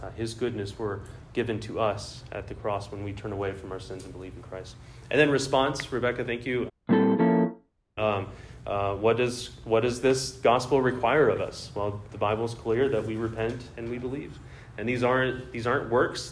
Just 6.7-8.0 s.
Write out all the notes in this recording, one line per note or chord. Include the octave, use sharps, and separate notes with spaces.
A#2 G3 C4 E4 A4
F3 A#3 C#4 E4 A4